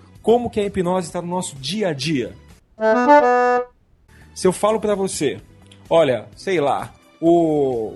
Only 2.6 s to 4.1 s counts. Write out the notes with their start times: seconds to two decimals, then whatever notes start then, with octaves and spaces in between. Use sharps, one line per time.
2.80 A3
2.93 B3
3.07 D4
3.21 B3